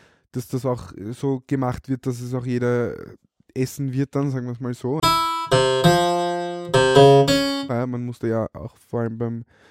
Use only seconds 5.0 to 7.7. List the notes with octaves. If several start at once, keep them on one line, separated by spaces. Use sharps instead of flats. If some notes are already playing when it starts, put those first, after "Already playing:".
E4
C3
F3
C3
C#3
C#4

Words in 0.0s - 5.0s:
dass das auch so gemacht wird, dass es auch jeder essen wird dann, sagen wir es mal so.